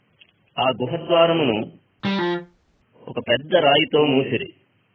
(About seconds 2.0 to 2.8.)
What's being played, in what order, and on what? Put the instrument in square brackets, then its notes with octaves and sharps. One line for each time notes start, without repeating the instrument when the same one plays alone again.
[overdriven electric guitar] G3
F3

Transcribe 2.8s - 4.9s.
ఒక పెద్ద రాయితో మూసిరి.